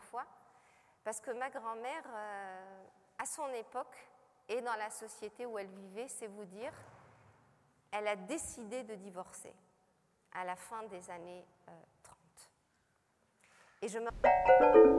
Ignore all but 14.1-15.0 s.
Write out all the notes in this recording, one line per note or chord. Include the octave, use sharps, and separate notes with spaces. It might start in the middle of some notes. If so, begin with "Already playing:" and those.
C#5 D5 E5 F#5 G5 A#5
C5 F#5 G#5 A#5
D4 B4 D5 A5
E4 A4 C#5
C#4